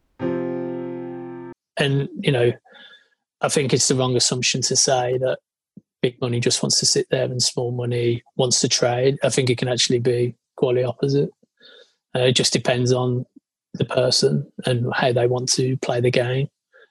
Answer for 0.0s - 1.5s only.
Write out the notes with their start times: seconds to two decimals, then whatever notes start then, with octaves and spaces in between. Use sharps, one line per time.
0.19 C3 F3 C4